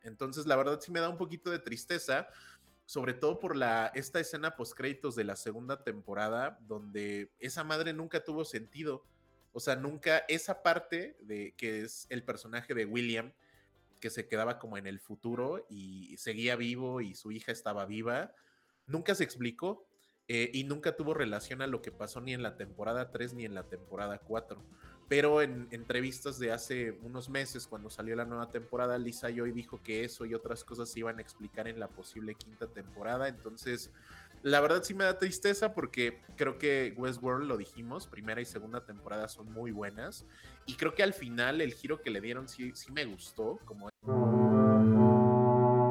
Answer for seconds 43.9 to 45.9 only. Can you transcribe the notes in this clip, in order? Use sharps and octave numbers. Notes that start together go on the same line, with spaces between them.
A2 C3
B2
A#2
B2
C3
B2